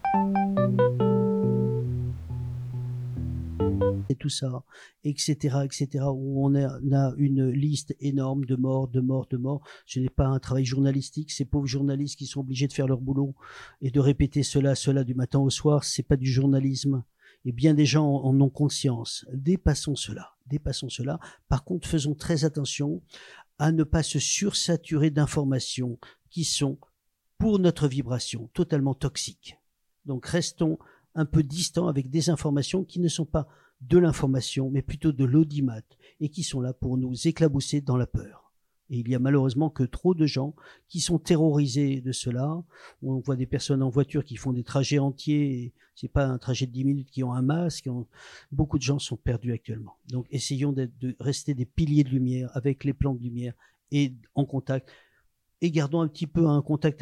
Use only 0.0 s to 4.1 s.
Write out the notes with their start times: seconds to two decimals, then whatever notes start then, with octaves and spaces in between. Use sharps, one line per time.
0.05 G5
0.14 G3 A5
0.35 G5
0.57 B2 D5
0.79 B4
1.00 G3 A4
1.44 B2
1.87 E2
2.30 B2
2.74 B2
3.17 E2
3.60 G2 A4
3.81 B4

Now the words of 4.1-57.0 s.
et tout ça, etc., etc., où on a, une liste énorme de morts, de morts, de morts. Ce n'est pas un travail journalistique, ces pauvres journalistes qui sont obligés de faire leur boulot et de répéter cela, cela du matin au soir, c'est pas du journalisme. Et bien des gens en ont conscience. Dépassons cela dépassons cela. Par contre, faisons très attention à ne pas se sursaturer d'informations qui sont, pour notre vibration, totalement toxiques. Donc restons un peu distants avec des informations qui ne sont pas de l'information, mais plutôt de l'audimat, et qui sont là pour nous éclabousser dans la peur. Et il y a malheureusement que trop de gens qui sont terrorisés de cela. On voit des personnes en voiture qui font des trajets entiers. C'est pas un trajet de 10 minutes qui ont un masque. Beaucoup de gens sont perdus actuellement. Donc, essayons de rester des piliers de lumière avec les plans de lumière et en contact et gardons un petit peu un contact